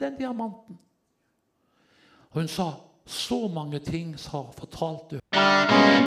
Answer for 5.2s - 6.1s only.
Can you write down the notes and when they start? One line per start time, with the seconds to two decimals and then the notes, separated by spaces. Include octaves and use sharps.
5.34 D3 G3 E5 A#5 F6
5.69 B2 G3 G#3 A#3 B3 C#4